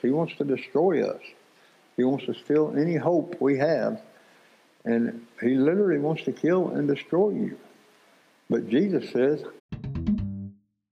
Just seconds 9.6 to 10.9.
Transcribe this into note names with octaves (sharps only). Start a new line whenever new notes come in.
D3
C#3
E2
G#3
G2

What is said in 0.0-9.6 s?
He wants to destroy us. He wants to steal any hope we have. And he literally wants to kill and destroy you. But Jesus says,